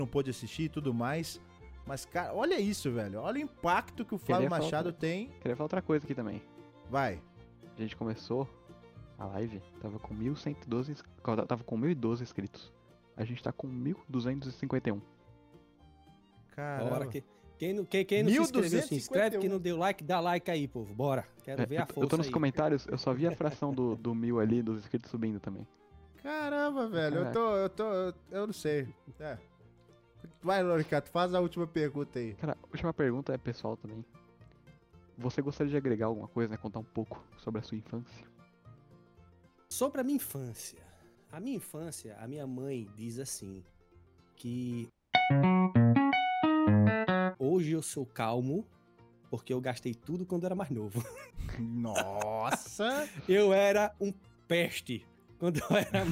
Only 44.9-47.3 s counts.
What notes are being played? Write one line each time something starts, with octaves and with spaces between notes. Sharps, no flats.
F#5
C#3
F#3
A#2
C#4
F#5
D#4
G#2
A3
F#3